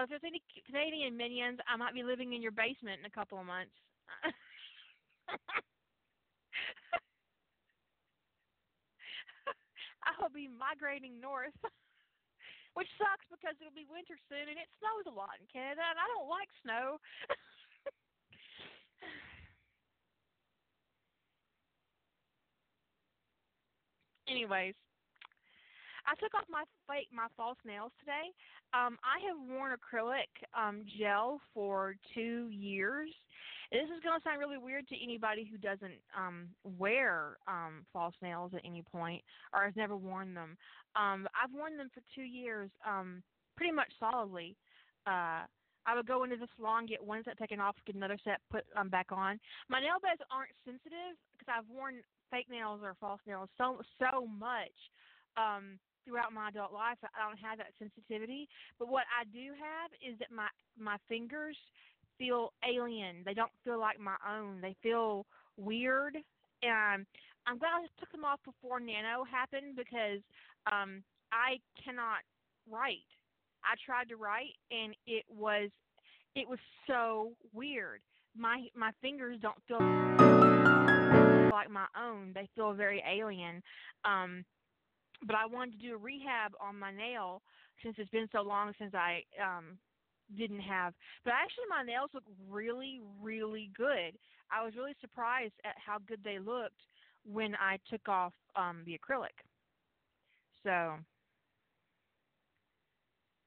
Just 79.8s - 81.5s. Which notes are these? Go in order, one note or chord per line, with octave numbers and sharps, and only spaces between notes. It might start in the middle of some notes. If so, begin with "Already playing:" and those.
Already playing: B2 F#3 D4
B2 F#3 A3 D4 D#6
E6
F6
G#6
B2 F#3 A3 D4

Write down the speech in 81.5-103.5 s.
like my own. They feel very alien. Um but I wanted to do a rehab on my nail since it's been so long since I um didn't have but actually my nails look really really good. I was really surprised at how good they looked when I took off um the acrylic. So